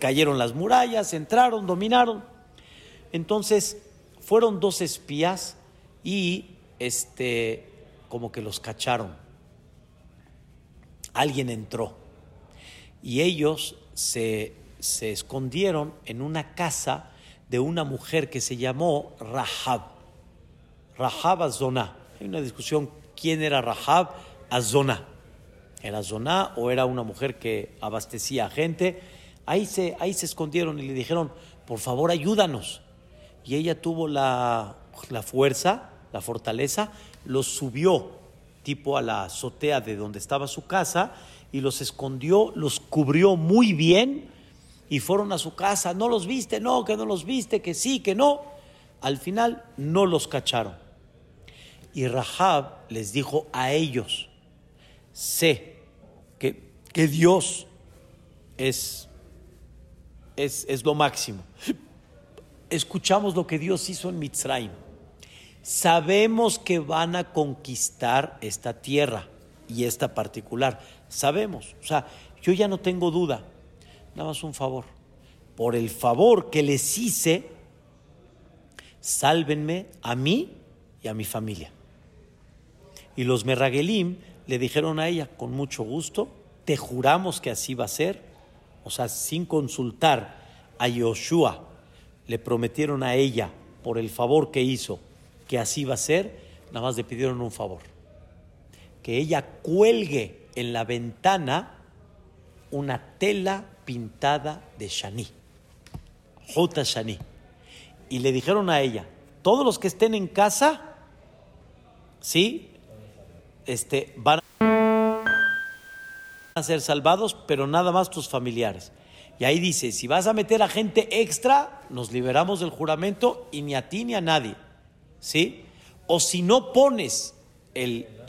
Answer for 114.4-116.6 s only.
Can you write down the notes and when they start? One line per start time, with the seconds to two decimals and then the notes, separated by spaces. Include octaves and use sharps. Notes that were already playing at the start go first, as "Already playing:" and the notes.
114.61 A3
115.26 G6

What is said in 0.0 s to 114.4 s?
cayeron las murallas, entraron, dominaron. Entonces, fueron dos espías y este, como que los cacharon. Alguien entró y ellos se, se escondieron en una casa de una mujer que se llamó Rahab. Rahab Azoná. Hay una discusión quién era Rahab Azoná. ¿Era Zoná o era una mujer que abastecía a gente? Ahí se, ahí se escondieron y le dijeron, por favor ayúdanos. Y ella tuvo la, la fuerza, la fortaleza, los subió tipo a la azotea de donde estaba su casa y los escondió, los cubrió muy bien y fueron a su casa. ¿No los viste? No, que no los viste, que sí, que no. Al final no los cacharon. Y Rahab les dijo a ellos, sé que, que Dios es, es, es lo máximo. Escuchamos lo que Dios hizo en Mitzrayim. Sabemos que van a conquistar esta tierra y esta particular. Sabemos. O sea, yo ya no tengo duda. Nada más un favor. Por el favor que les hice, sálvenme a mí y a mi familia. Y los Merragelim le dijeron a ella, con mucho gusto, te juramos que así va a ser. O sea, sin consultar a Yoshua, le prometieron a ella, por el favor que hizo, que así va a ser, nada más le pidieron un favor. Que ella cuelgue en la ventana una tela pintada de Shani, Jota Shani. Y le dijeron a ella, todos los que estén en casa, ¿sí? este, van